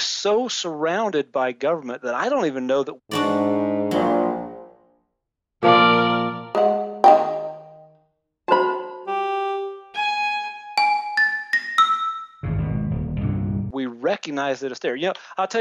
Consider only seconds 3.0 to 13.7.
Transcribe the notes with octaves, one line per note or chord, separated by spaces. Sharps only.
G#2 D4 F#4 D5
A#1 F#3
A#2 F3 F4 A#4 D5
G#3 F#5
D#3 D#5 G5
F#4 C5 A5 B5
G4
G#5
G#5
A6
A#6
E6
G#1 A2 C#3
G#1 B2
D#1 D2
C2 G2 A#2 D3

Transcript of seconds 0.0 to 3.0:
so surrounded by government that I don't even know that